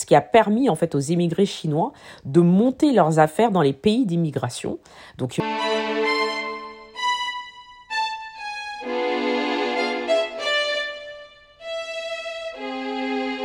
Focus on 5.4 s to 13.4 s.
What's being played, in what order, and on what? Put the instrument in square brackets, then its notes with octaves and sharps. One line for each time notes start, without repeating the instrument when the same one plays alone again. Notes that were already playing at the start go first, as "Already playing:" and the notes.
Already playing: [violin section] A3 D4 A4
B5
C6
B5
A5
G#5
B3 D4 F4 G#4
F5
E5
D5
E5
C4 G#4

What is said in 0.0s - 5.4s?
qui a permis en fait aux émigrés chinois de monter leurs affaires dans les pays d'immigration. Donc